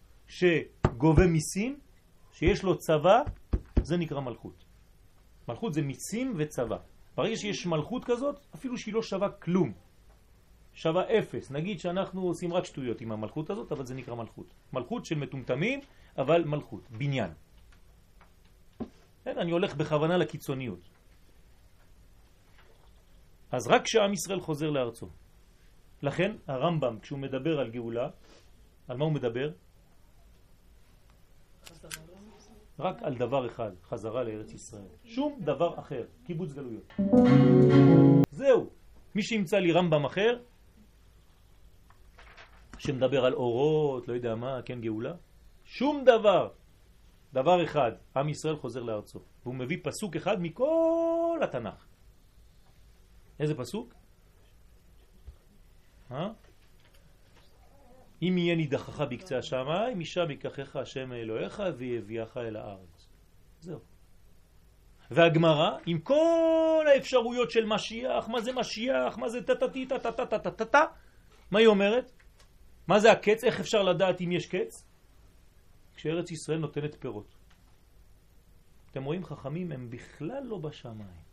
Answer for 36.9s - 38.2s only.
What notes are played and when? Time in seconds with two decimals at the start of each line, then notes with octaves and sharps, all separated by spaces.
36.98 G3
37.13 B3
37.27 C#3
37.43 F#3
37.58 A3
37.73 C#3
37.88 E3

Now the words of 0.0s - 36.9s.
שגובה מיסים, שיש לו צבא, זה נקרא מלכות. מלכות זה מיסים וצבא. ברגע שיש מלכות כזאת, אפילו שהיא לא שווה כלום, שווה אפס. נגיד שאנחנו עושים רק שטויות עם המלכות הזאת, אבל זה נקרא מלכות. מלכות של מטומטמים, אבל מלכות, בניין. כן, אני הולך בכוונה לקיצוניות. אז רק כשעם ישראל חוזר לארצו. לכן הרמב"ם, כשהוא מדבר על גאולה, על מה הוא מדבר? רק על דבר אחד, חזרה לארץ ישראל. שום דבר אחר, קיבוץ גלויות.